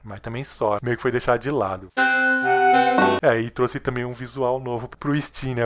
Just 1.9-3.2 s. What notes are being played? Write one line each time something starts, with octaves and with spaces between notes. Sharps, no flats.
C4 F#6
C3 F#5
C4 B4
G2 A3 F#4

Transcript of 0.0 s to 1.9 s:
Mas também só, meio que foi deixado de lado.